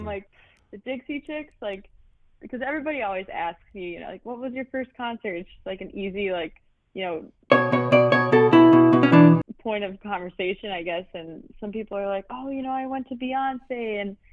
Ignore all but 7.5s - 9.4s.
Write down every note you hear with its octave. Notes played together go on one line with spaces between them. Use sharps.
B2 C#5
B2 C#5
B2 D5
B2 C#5
B2 A4
B2 E4
B2
B2
C#4
E3 D4